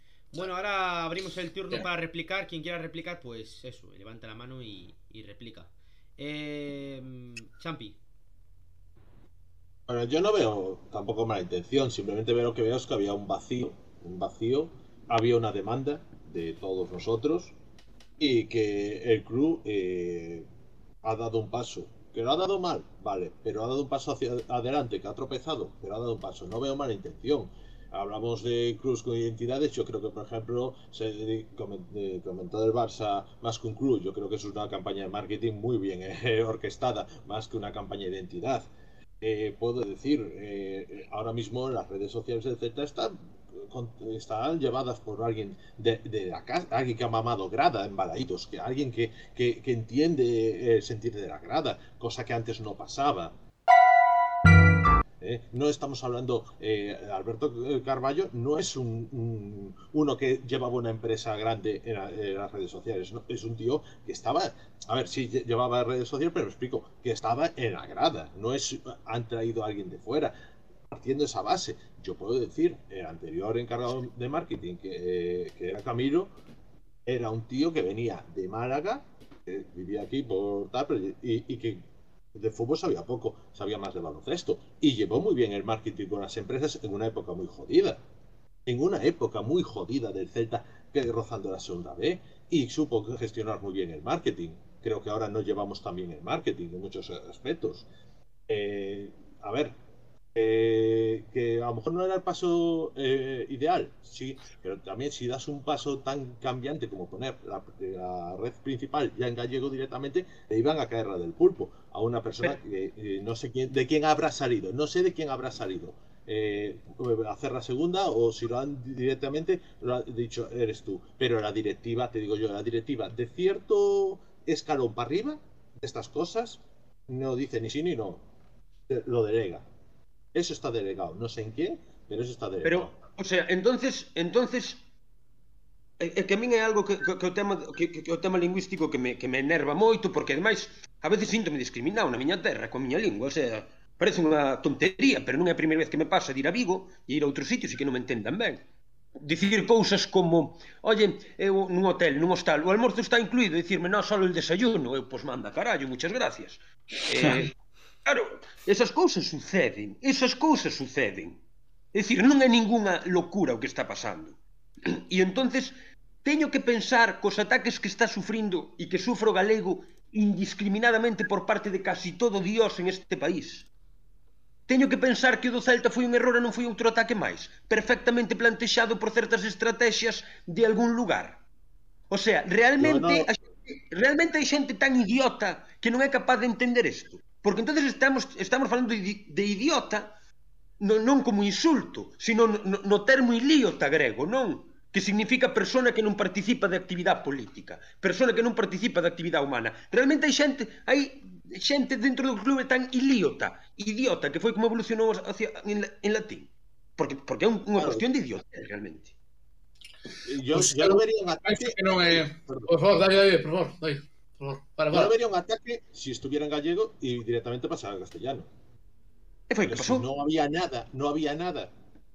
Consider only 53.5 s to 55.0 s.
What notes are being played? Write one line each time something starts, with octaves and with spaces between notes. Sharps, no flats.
F5 F#5 B5 B6
F#2 E3 F6 B6 D7
A1 D#2 D6 E6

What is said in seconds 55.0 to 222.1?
¿Eh? No estamos hablando, eh, Alberto Carballo no es un, uno que llevaba una empresa grande en, las redes sociales, es un tío que estaba, a ver, sí llevaba redes sociales, pero explico, que estaba en la grada, no es, han traído a alguien de fuera. Partiendo esa base, yo puedo decir, el anterior encargado de marketing, que, era Camilo, era un tío que venía de Málaga, vivía aquí por tal, y que de fútbol sabía poco, sabía más de baloncesto. Y llevó muy bien el marketing con las empresas en una época muy jodida. En una época muy jodida del Celta, que rozando la segunda B, y supo gestionar muy bien el marketing. Creo que ahora no llevamos también el marketing en muchos aspectos. Eh, a ver, eh, que a lo mejor no era el paso eh, ideal, sí, pero también si das un paso tan cambiante como poner la, red principal ya en gallego directamente, le iban a caer la del pulpo. A una persona que eh, no sé quién, de quién habrá salido, no sé de quién habrá salido. hacer la segunda o si lo han directamente lo ha dicho eres tú pero la directiva te digo yo la directiva de cierto escalón para arriba de estas cosas no dice ni sí ni no lo delega Eso está delegado, no sé en qué, pero eso está delegado. Pero, o sea, entonces, entonces é que a min é algo que, que, que o tema que, que, o tema lingüístico que me, que me enerva moito porque ademais a veces sinto-me discriminado na miña terra coa miña lingua, o sea, parece unha tontería, pero non é a primeira vez que me pasa de ir a Vigo e ir a outros sitios e que non me entendan ben. Dicir cousas como, oye, eu nun hotel, nun hostal, o almorzo está incluído, dicirme, non, só o desayuno, eu, pois manda, carallo, muchas gracias. eh, Claro, esas cousas suceden, esas cousas suceden. É dicir, non é ningunha locura o que está pasando. E entonces teño que pensar cos ataques que está sufrindo e que sufro galego indiscriminadamente por parte de casi todo Dios en este país. Teño que pensar que o do Celta foi un error e non foi outro ataque máis, perfectamente plantexado por certas estrategias de algún lugar. O sea, realmente no, no. A xente, realmente hai xente tan idiota que non é capaz de entender isto. Porque entonces estamos, estamos falando de, de idiota non, non como insulto, sino no, no termo ilíota grego, non? Que significa persona que non participa de actividade política, persona que non participa de actividade humana. Realmente hai xente, hai xente dentro do clube tan ilíota, idiota, que foi como evolucionou hacia, en, en latín. Porque, porque é un, unha claro. cuestión de idiota, realmente. Yo, pues, ya lo vería ataque, Que non é... Por favor, dai, dai, por favor, dai. Para, para. Yo vería un ataque si estuviera en gallego y directamente pasara al castellano. ¿Qué fue? ¿Qué pasó? Si no había nada, no había nada.